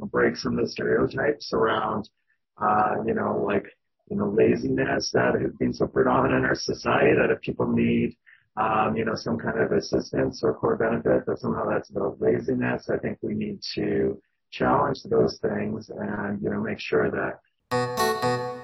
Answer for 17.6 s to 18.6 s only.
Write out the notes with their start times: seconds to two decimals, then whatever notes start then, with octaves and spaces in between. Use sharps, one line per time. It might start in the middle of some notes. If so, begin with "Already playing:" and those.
17.72 B2
17.97 A3 F#4
18.23 B2